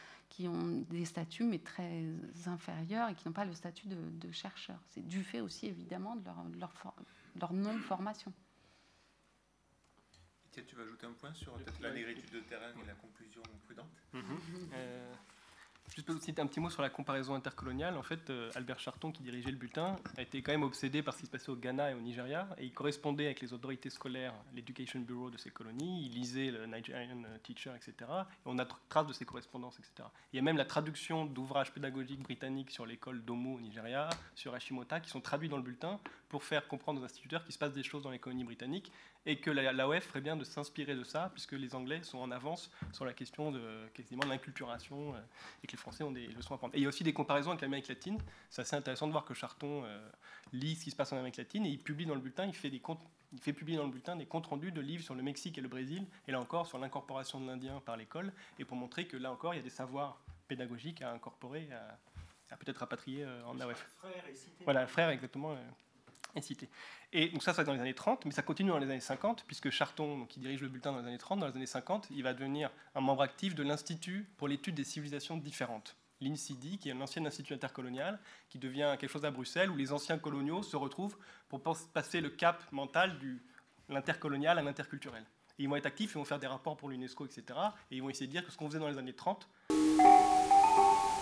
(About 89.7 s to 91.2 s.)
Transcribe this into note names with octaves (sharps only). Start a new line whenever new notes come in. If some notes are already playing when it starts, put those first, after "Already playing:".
Already playing: D#4 G4 A#4
F#5
G4 G5
G5
A5
G4 G5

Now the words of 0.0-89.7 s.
qui ont des statuts mais très inférieurs et qui n'ont pas le statut de, de chercheur. C'est du fait aussi évidemment de leur, leur, leur non-formation. tu vas ajouter un point sur la négritude de terrain et la conclusion prudente? Mhm. euh, Juste citer un petit mot sur la comparaison intercoloniale. En fait, euh, Albert Charton, qui dirigeait le bulletin, a été quand même obsédé par ce qui se passait au Ghana et au Nigeria. Et il correspondait avec les autorités scolaires, l'Education Bureau de ces colonies. Il lisait le Nigerian Teacher, etc. Et on a trace de ces correspondances, etc. Il y a même la traduction d'ouvrages pédagogiques britanniques sur l'école d'Omo au Nigeria, sur Hashimota, qui sont traduits dans le bulletin pour faire comprendre aux instituteurs qu'il se passe des choses dans les colonies britanniques et que l'AOF ferait bien de s'inspirer de ça, puisque les Anglais sont en avance sur la question de quasiment l'inculturation euh, et que Français ont des leçons à prendre. Et il y a aussi des comparaisons avec l'Amérique latine. C'est assez intéressant de voir que Charton euh, lit ce qui se passe en Amérique latine et il publie dans le bulletin, il fait, des comptes, il fait publier dans le bulletin des comptes rendus de livres sur le Mexique et le Brésil, et là encore sur l'incorporation de l'Indien par l'école, et pour montrer que là encore il y a des savoirs pédagogiques à incorporer, à, peut-être rapatrier euh, en AOF. Frère Voilà, frère exactement est Et donc ça, c'est dans les années 30, mais ça continue dans les années 50, puisque Charton, qui dirige le bulletin dans les années 30, dans les années 50, il va devenir un membre actif de l'Institut pour l'étude des civilisations différentes. L'INCIDI, qui est un ancien institut intercolonial, qui devient quelque chose à Bruxelles, où les anciens coloniaux se retrouvent pour passer le cap mental de l'intercolonial à l'interculturel. Et ils vont être actifs, ils vont faire des rapports pour l'UNESCO, etc. Et ils vont essayer de dire que ce qu'on faisait dans les années 30,